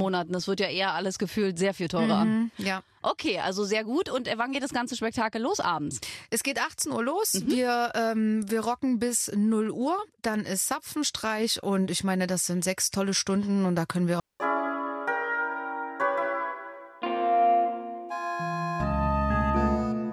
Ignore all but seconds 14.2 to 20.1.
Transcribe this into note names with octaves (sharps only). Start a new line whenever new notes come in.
C#4 E4 G#4 D5
A#4 G5
G4 B4 C#5
E4
A#3 C4 F4
F4 G#5
E3
C#2 D#5 A5
B2 A3 G#4 G#6
A3 B3 F4